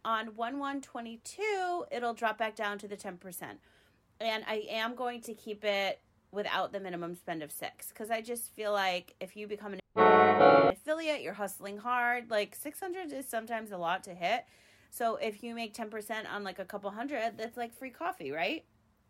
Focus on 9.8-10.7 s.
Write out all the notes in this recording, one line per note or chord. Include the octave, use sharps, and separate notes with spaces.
G#2 F#3 A3
F#2 A#2 D3 E3 C#4 F5